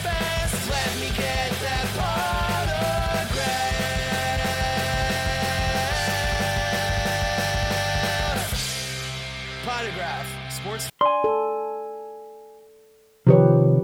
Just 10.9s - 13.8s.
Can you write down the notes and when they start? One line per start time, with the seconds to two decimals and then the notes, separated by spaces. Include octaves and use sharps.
11.01 D5 G#5 C6
11.24 A4
13.27 C3 D#3 F3 G4 B4 C#5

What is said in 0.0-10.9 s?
fast. Let me get that autograph. Podagraph, Sports